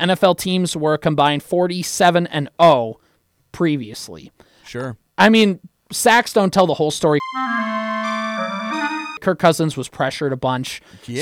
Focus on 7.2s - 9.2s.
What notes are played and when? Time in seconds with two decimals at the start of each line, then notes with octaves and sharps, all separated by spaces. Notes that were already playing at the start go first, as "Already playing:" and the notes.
Already playing: C6
7.35 C4
7.47 A#3
7.58 A3
8.03 D6
8.38 F#3
8.49 G3
8.60 A3
8.72 D#4 D#6
8.80 D4
8.89 D#4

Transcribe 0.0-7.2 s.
NFL teams were a combined 47 and 0 previously. Sure. I mean, sacks don't tell the whole story.